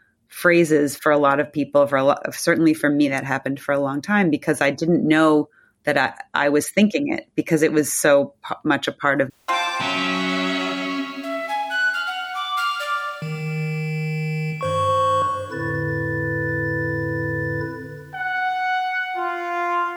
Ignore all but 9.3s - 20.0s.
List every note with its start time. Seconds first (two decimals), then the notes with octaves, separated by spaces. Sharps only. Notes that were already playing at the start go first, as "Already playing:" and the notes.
9.48 C4 F4 G5 A5 D6
9.81 F#3 C#4 E5
11.23 E5
11.49 G#5
11.70 F#6
11.94 F6
12.07 F#5
12.35 D6
12.57 F6
12.80 D5
13.22 D#3
14.61 G2 C5 C#6
15.51 F2 A2 D3 E4 B4 A6
18.14 F#5
19.16 F4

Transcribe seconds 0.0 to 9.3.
phrases for a lot of people. For lot, certainly for me, that happened for a long time because I didn't know that I, I was thinking it because it was so p- much a part of